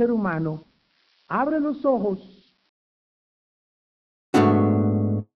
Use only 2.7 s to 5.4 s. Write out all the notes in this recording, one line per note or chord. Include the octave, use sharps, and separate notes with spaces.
G#2 B2 A3 B3 D4 F#4